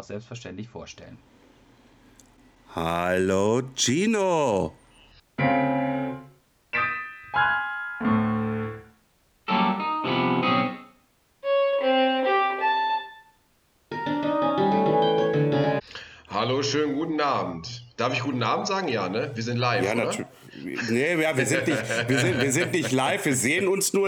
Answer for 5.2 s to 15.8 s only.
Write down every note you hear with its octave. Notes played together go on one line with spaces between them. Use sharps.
D2 C#3 C4 F5 B6 D7
D#6 G6 A6 B6 D7 E7
G#5 B5 C6 F6 F#6 G#6
D2 A2
F#3 G3 A#3 C#4 G4 A4
D#4
C3 E3 F3 B3
B1 C4 C#4 G#4
C#5
C4
G4
A5
A#4
D4
D#4
C#4
G3
A3
E3
G5
C#5
D3
C#3
G#3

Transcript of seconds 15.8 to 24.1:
Hallo, schönen guten Abend. Darf ich guten Abend sagen? Ja, ne? Wir sind live. Ja, natürlich. Nee, ja, wir sind nicht, wir sind, wir sind nicht live, wir sehen uns nur